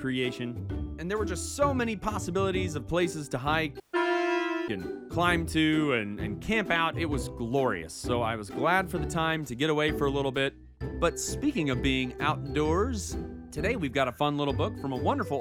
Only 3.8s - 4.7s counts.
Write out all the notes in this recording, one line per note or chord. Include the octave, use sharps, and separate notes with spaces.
E4 F4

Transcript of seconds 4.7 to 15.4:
and climb to and, and camp out. It was glorious. So I was glad for the time to get away for a little bit. But speaking of being outdoors, today we've got a fun little book from a wonderful